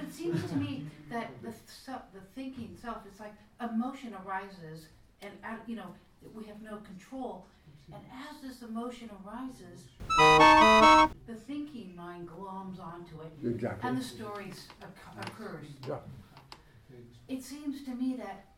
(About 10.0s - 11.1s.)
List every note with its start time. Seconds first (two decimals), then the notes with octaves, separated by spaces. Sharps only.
10.10 E6
10.18 D#3 B5 D#6
10.39 D#4 A5 C#6
10.56 C#6
10.61 A3 B5 D#6
10.82 D#4 C#6 E6
10.98 C#6